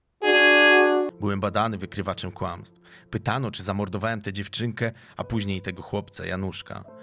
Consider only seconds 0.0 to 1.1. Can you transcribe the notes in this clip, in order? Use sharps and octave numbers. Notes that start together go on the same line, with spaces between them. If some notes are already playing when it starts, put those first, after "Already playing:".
D4 F#4 G#4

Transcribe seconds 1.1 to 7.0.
Byłem badany wykrywaczem kłamstw. Pytano, czy zamordowałem tę dziewczynkę, a później tego chłopca, Januszka.